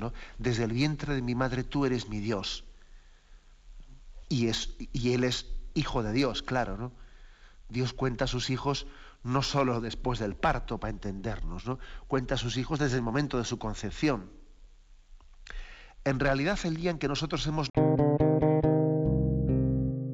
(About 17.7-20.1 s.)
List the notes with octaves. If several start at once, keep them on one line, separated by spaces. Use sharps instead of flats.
C3 D#3
D3
C3 D#3
D#3
C3 D#3
C2
C3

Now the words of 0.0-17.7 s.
¿no? Desde el vientre de mi madre, tú eres mi Dios. Y, es, y Él es hijo de Dios, claro, ¿no? Dios cuenta a sus hijos no solo después del parto, para entendernos, ¿no? Cuenta a sus hijos desde el momento de su concepción. En realidad el día en que nosotros hemos